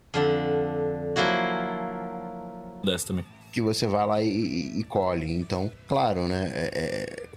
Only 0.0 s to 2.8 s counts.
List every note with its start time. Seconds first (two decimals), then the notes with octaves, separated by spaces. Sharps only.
0.14 F2 D3 D4
1.16 F3 F#3 A#3 E4 F#4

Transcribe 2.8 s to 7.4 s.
dessa também. Que você vai lá e, e, e colhe. Então, claro, né? É, é,